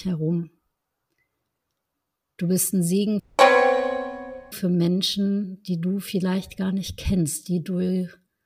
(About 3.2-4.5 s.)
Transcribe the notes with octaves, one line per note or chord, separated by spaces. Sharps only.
B3 C4 C5 C#5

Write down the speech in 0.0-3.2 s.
herum. Du bist ein Segen